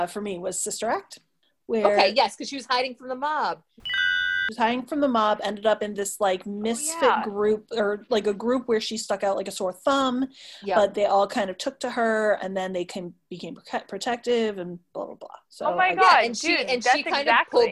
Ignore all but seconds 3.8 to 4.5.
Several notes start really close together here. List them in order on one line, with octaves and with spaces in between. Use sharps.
F#7 B6 G6 F#6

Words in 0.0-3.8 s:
for me was Sister Act, where okay yes because she was hiding from the mob she